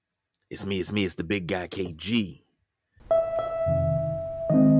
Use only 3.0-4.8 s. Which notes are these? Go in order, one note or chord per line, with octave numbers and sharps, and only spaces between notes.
E5
E5
F2 C3 D#3
D#3 G#3 C4 D#5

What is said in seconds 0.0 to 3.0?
It's me, it's me, it's the big guy KG.